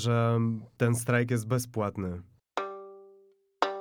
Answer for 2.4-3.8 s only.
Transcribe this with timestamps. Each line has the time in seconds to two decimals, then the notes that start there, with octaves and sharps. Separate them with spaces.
2.57 G3
3.62 G3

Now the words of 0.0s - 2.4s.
że ten strajk jest bezpłatny.